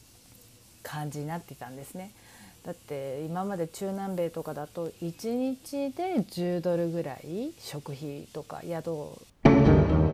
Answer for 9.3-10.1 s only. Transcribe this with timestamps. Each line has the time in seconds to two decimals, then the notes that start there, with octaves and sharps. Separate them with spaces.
9.45 D2 C#3 A3 C#4
9.64 G1 D2 G2 D#3
9.89 D#2